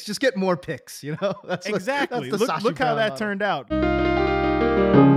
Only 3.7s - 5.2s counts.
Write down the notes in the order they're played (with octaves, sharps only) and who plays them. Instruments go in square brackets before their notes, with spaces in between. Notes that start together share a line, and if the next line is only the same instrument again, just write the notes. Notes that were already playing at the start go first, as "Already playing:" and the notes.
Already playing: [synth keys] C2 [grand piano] D#4
[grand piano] F4
D#4
F4
G4
F4
D#4
A#3
G3
[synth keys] C#3 G#3 C#4 G#4 [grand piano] F3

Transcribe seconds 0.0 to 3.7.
Just get more picks. You know. That's exactly. look look how that model. turned out.